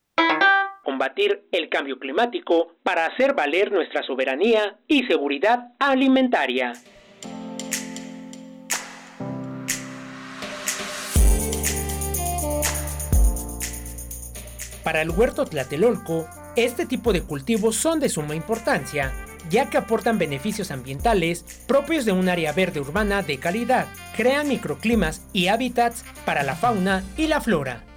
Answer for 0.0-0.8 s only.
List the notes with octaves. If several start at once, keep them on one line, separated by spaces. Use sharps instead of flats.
E4
D#3
G4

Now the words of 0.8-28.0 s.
combatir el cambio climático, para hacer valer nuestra soberanía y seguridad alimentaria. Para el huerto tlatelolco, este tipo de cultivos son de suma importancia, ya que aportan beneficios ambientales propios de un área verde urbana de calidad, crean microclimas y hábitats para la fauna y la flora.